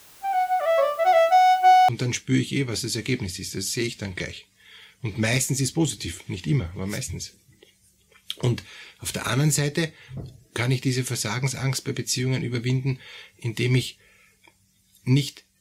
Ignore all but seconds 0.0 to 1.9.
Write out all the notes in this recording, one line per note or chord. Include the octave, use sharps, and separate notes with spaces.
G5
F#5
F#5
D5
E5
C#5
D5
E5
F#5
E5
F#5
F#5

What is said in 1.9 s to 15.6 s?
und dann spüre ich eh, was das Ergebnis ist. Das sehe ich dann gleich. Und meistens ist positiv. Nicht immer, aber meistens. Und auf der anderen Seite kann ich diese Versagensangst bei Beziehungen überwinden, indem ich nicht